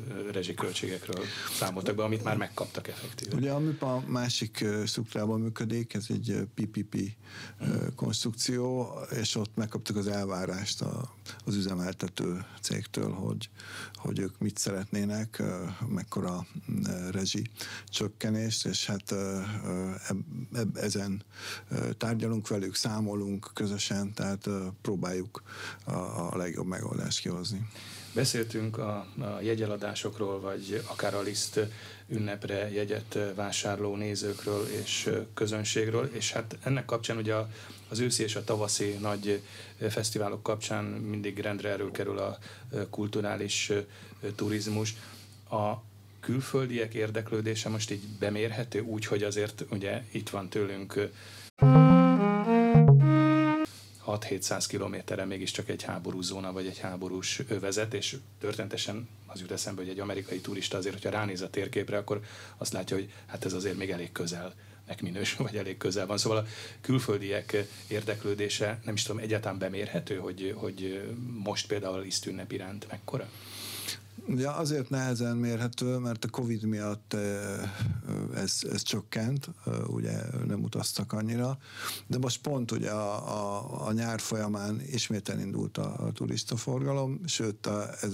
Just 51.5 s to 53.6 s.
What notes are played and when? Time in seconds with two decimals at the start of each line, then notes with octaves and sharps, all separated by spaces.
51.62 C#3 C4
51.75 D#3
51.90 F3
52.18 G#3
52.46 A#3
52.75 D#3
52.88 C#3
53.03 D#4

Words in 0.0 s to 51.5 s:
rezsiköltségekről számoltak be, amit már megkaptak effektíven. Ugye a MIPA másik struktúrában működik, ez egy PPP konstrukció, és ott megkaptuk az elvárást az üzemeltető cégtől, hogy, hogy ők mit szeretnének, mekkora rezsi csökkenést, és hát ezen tárgyalunk velük, számolunk közösen, tehát próbáljuk a legjobb megoldást kihozni. Beszéltünk a, a jegyeladásokról, vagy akár a liszt ünnepre jegyet vásárló nézőkről és közönségről, és hát ennek kapcsán ugye az őszi és a tavaszi nagy fesztiválok kapcsán mindig rendre erről kerül a kulturális turizmus. A külföldiek érdeklődése most így bemérhető úgy, hogy azért ugye itt van tőlünk